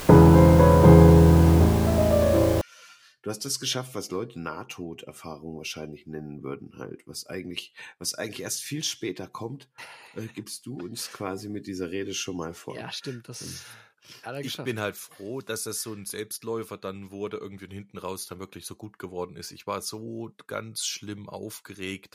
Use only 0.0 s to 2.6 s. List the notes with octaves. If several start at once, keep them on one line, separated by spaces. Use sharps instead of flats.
E1 E2 C#3 E3 B4
C5
B4 C#5
E1 E2 C#3 E3 C5
A1 A2 E3
E5
D#5
D5
C#5
A1 A2 E3 C5